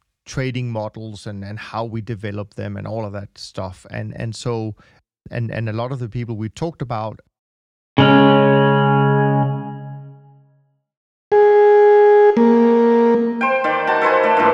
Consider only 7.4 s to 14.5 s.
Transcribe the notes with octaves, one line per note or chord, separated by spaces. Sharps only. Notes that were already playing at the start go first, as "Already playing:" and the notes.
C#3 G#3 C#4
G#4
A#3
C5 G5
D#3 D5
F#4 A5
A4 B4 C5 G#5
A3 D5
G2 A#2 E3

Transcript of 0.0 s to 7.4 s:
trading models and and how we develop them and all of that stuff, and and so. And, and a lot of the people we talked about